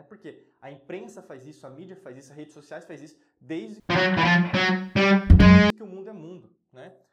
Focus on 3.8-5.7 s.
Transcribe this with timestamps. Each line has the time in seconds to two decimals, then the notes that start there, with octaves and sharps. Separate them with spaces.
3.90 F3
3.96 F#3
4.17 E3
4.25 F3
4.54 F#3
4.96 G3
5.30 F2
5.40 F#2 G#3